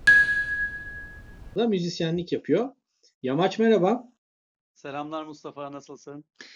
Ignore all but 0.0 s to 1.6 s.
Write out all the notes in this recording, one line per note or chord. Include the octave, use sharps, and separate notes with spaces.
G#6